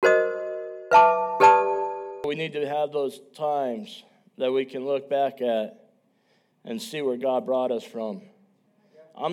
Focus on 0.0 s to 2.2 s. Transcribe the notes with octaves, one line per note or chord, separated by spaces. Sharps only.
F#4 A#4 C5 D#5 D#6
B4 E5 A5 D6
G4 A4 B4 D5 A5 D#6